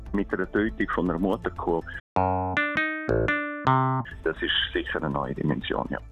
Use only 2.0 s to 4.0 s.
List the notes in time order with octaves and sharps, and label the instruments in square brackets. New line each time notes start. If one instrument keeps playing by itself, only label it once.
[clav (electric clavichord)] F#2
D4
D#4
A1
D4
C3